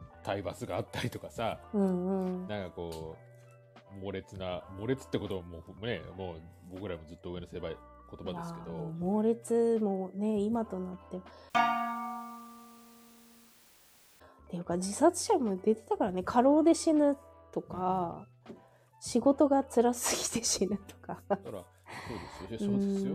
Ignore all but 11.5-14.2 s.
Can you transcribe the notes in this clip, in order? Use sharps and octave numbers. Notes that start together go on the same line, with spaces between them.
A#3 F#5 A#5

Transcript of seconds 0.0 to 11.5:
体罰があったりとかさ、うんうん。なんかこう、猛烈な、猛烈ってことはもうね、もう僕らもずっと上の世代言葉ですけど、猛烈もね今となってっ